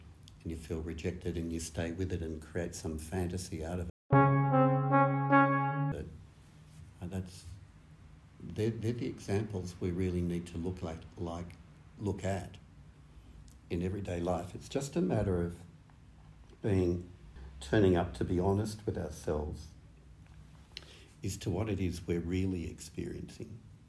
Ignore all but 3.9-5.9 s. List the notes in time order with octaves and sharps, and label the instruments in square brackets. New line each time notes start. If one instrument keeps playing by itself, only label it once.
[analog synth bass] C#3 [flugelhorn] C#4
[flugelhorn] C4
C#4
C#4
[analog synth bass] D3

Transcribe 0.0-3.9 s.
and you feel rejected and you stay with it and create some fantasy out of